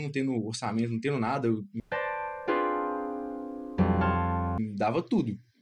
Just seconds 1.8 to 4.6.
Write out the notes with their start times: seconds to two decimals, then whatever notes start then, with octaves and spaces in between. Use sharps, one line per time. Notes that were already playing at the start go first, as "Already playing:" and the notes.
1.91 B4 C5 D5 A5 A6 A#6
2.47 C4 D4 F4 G#4 B4 C5
3.78 B1 F2 G3
4.01 C#5 A5 C6 F6 G#6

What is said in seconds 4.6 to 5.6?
dava tudo.